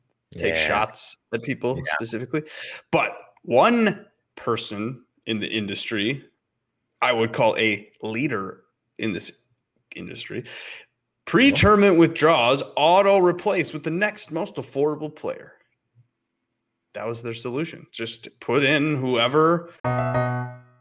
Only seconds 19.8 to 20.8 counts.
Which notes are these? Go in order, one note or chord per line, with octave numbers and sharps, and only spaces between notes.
B2 D#5
E5
B2 D#5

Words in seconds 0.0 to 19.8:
take Yeah. shots at people Yeah. specifically. But one person in the industry, I would call a leader in this industry, pre-tournament withdrawals auto replace with the next most affordable player. That was their solution. Just put in whoever